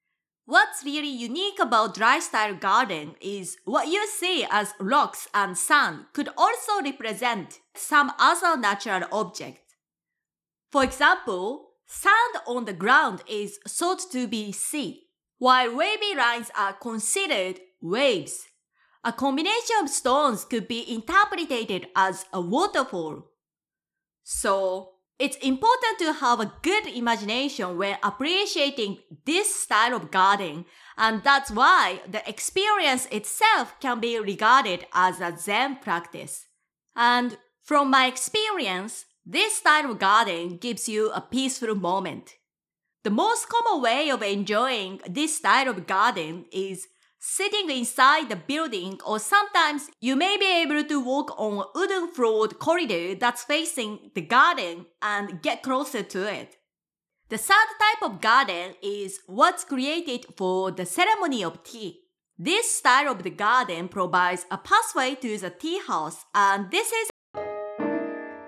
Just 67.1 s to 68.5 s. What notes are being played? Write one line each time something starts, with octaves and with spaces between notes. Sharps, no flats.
G#4 D#5
A#3 D4 E4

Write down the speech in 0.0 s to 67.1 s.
What's really unique about dry style garden is what you see as rocks and sand could also represent some other natural object. For example, sand on the ground is thought to be sea, while wavy lines are considered waves. A combination of stones could be interpreted as a waterfall. So, it's important to have a good imagination when appreciating this style of gardening, and that's why the experience itself can be regarded as a Zen practice. And from my experience, this style of gardening gives you a peaceful moment. The most common way of enjoying this style of garden is sitting inside the building or sometimes you may be able to walk on a wooden floored corridor that's facing the garden and get closer to it. The third type of garden is what's created for the ceremony of tea. This style of the garden provides a pathway to the tea house and this is